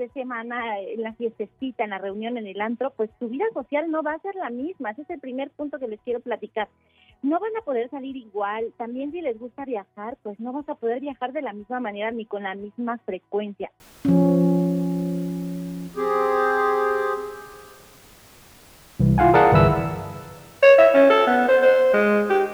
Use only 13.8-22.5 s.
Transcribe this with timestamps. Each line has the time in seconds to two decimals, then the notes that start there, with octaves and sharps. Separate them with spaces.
14.05 F3 C#4
15.96 C4 G4 G#4
19.00 C2 E3
19.18 E4 F4 F5 F#5 G#5
19.34 G#4 A#4 D5 F5 F#5 A5
19.51 G1 C2 E3 B4 E5 E6
20.62 C#5
20.78 E5
20.94 C#4
21.10 A4
21.27 B3
21.48 C5
21.62 C5
21.93 G#3
22.29 G4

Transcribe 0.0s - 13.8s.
de semana en la fiestecita, en la reunión, en el antro, pues tu vida social no va a ser la misma. Ese es el primer punto que les quiero platicar. No van a poder salir igual. También si les gusta viajar, pues no vas a poder viajar de la misma manera ni con la misma frecuencia.